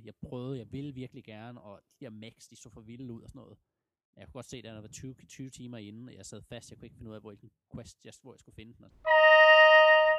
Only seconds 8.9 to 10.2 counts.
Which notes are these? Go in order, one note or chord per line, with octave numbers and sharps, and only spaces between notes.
D#5 A#5